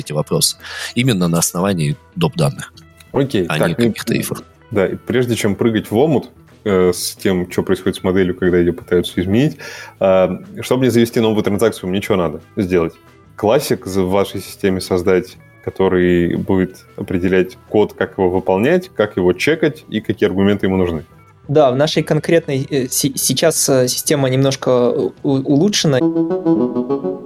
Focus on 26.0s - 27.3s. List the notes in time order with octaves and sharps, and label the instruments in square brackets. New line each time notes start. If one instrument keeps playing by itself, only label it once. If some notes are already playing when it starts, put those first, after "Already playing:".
[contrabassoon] E3
E3
F#3
E3
G#2
B2
B2
C#3
F#3